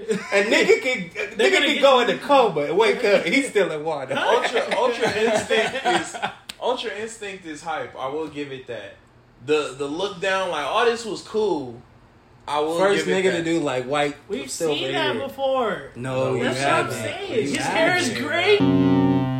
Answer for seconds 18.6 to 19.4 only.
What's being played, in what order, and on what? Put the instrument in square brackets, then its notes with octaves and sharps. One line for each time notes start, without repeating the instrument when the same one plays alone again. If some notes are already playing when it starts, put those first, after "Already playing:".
Already playing: [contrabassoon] F#2 [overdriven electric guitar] C3